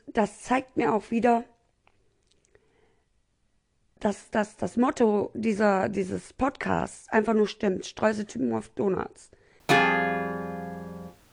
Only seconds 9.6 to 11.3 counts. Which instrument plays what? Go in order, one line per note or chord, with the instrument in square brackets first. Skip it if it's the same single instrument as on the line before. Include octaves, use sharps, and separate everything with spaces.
[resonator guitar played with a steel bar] F2 G3 F4 G#4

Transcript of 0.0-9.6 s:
das zeigt mir auch wieder, dass, dass das Motto dieser, dieses Podcasts einfach nur stimmt. Streuseltypen auf Donuts.